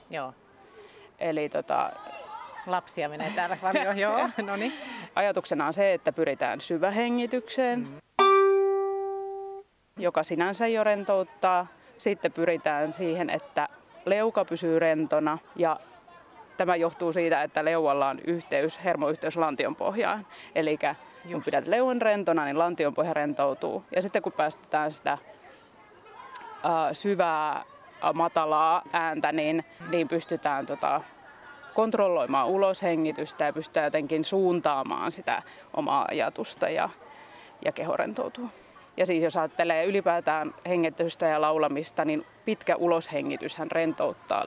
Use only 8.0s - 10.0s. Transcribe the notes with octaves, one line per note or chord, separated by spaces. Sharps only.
G4 D6